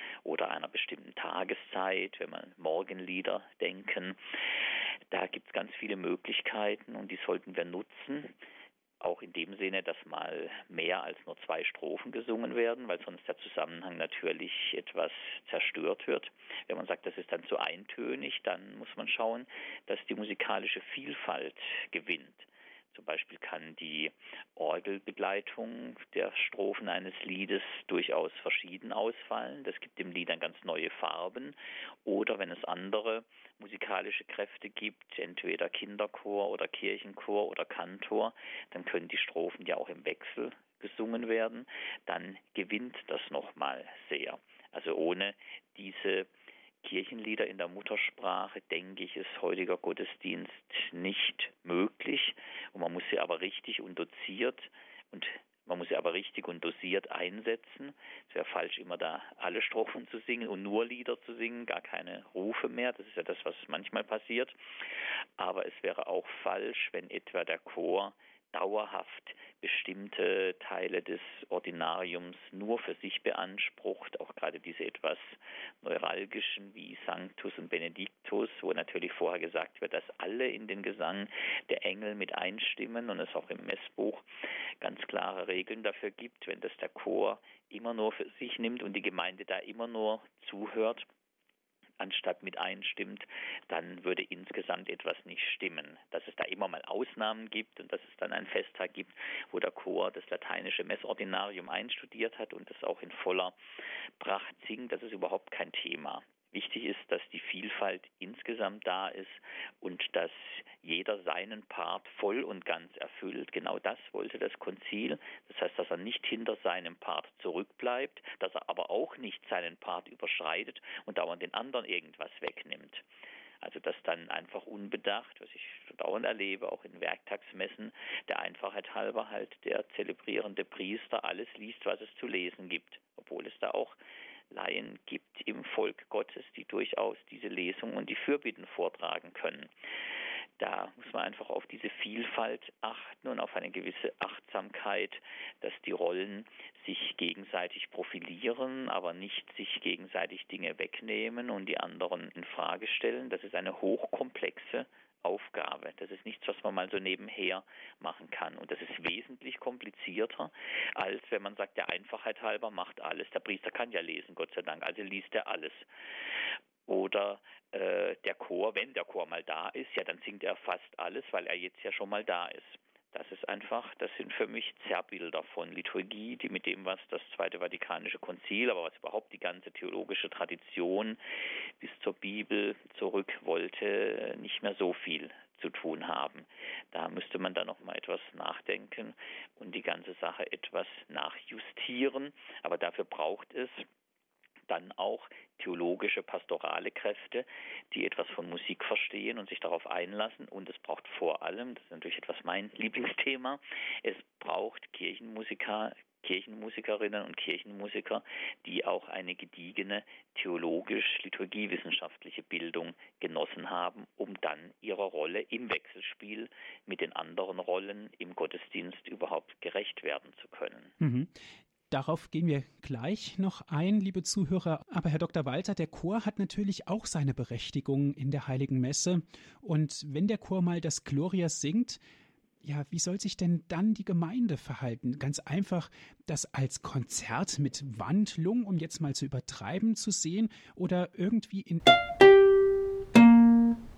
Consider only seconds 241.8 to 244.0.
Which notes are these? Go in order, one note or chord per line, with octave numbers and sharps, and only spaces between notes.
F5
G4
A#3